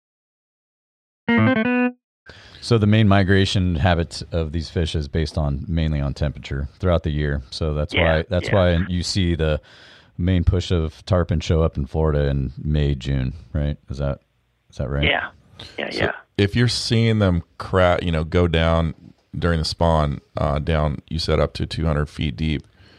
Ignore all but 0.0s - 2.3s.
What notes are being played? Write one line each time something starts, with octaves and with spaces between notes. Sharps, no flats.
A#3
A2
C4
A3
B3